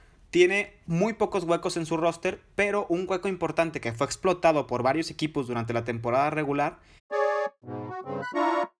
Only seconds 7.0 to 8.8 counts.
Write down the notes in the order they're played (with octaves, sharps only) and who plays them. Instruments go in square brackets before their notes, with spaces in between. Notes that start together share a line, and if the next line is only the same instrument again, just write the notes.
[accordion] G#4 C#5 D5
G#2 B2
F#4
G2 C#3 C4
B5 F#6
D4 E4 F4 A#5 C#6